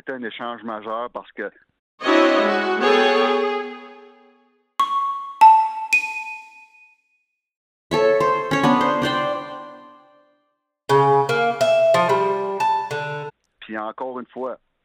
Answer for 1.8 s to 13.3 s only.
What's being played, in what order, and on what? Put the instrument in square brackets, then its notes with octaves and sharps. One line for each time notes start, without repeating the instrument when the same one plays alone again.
[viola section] C4 D4 E4 F#4 C#5 D#5
G#3 F#4
B3 G#4 A4 C#5 G5
G#4
[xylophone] C#6
A5
D#7
[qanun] A4 C#5 E5
C5
C#4 C#5
B3 D4 B4
C5
D4 C5 D5 G5
[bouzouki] C#3
A#3
E5
F3
G3
A5
D3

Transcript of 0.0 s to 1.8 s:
été un échange majeur parce que